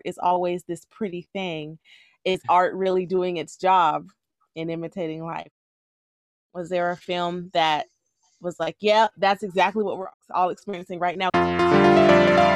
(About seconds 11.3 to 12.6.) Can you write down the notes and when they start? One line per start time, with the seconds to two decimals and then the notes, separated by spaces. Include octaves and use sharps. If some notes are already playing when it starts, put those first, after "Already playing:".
11.34 F2 F4
11.59 F4
11.71 D3 G3
11.84 F4
11.97 E5
12.09 F2 D5
12.27 D5
12.38 F5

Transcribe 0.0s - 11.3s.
is always this pretty thing. Is art really doing its job in imitating life? Was there a film that was like, yeah, that's exactly what we're all experiencing right now?